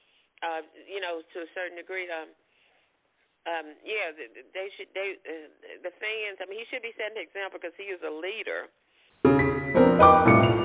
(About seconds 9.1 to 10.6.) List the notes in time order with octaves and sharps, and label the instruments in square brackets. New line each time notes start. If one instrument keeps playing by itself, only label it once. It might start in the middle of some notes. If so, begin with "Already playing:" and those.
[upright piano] C#3
B6
F3 B3 C4 D4 A#4
D#4 B4 G5 D6
C2 A2 F4 C#7
F7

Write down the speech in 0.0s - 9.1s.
Uh, you know, to a certain degree. Um, um, yeah, th- th- they should. They uh, the fans. I mean, he should be setting an example because he is a leader.